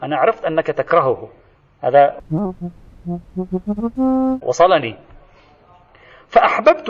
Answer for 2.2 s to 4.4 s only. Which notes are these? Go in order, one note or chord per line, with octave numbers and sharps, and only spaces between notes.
D#3
G#3
F#3
F3
F3
F#3
F#3
G#3
G#3
A#3
C4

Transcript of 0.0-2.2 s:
أنا عرفت أنك تكرهه. هذا